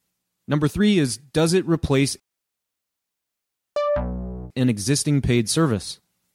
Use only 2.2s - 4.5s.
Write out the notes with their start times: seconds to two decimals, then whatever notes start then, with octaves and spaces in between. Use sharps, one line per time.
3.76 D5
3.96 B1